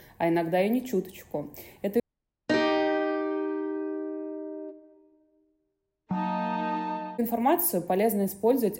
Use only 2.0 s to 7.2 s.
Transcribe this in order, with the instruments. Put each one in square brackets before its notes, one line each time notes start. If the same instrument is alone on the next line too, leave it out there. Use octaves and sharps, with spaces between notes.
[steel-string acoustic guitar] D#4 G4
[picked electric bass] F#3 [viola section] A#3 D#4 [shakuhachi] A5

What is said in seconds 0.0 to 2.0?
а иногда и не чуточку. Эту